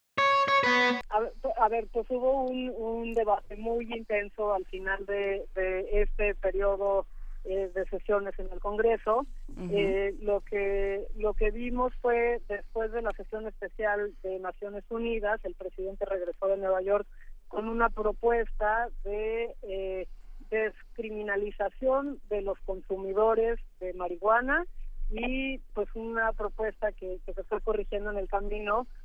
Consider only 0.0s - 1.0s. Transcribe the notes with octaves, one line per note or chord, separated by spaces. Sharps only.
C#5
C#5
B3 B4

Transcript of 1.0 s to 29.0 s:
A, ver, pues hubo un, un debate muy intenso al final de, de este periodo eh, de sesiones en el Congreso. eh, lo que lo que vimos fue después de la sesión especial de Naciones Unidas, el presidente regresó de Nueva York con una propuesta de eh, descriminalización de los consumidores de marihuana y pues una propuesta que, que se fue corrigiendo en el camino